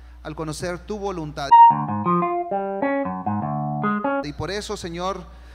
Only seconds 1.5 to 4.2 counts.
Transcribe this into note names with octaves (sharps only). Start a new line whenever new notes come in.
A#5
D2
G#2
F3
F4
G3
C#4
F#2
G#2
D2
G#3
C#4